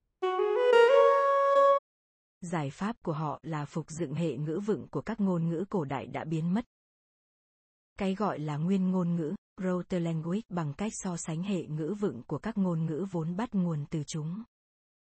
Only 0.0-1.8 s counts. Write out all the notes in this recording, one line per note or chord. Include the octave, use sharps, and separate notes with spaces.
F#4
G#4
B4
A#4
C#5
C#5